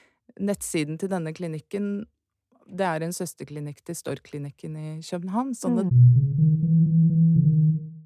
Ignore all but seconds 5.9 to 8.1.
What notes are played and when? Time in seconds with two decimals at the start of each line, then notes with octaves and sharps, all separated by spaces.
5.91 B2
6.16 C#3
6.38 D#3
6.63 E3
6.86 E3
7.10 E3
7.36 C#3
7.45 D#3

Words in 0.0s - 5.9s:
Nettsiden til denne klinikken det er en søsterklinikk til Storklinikken i København, sånn at Mm.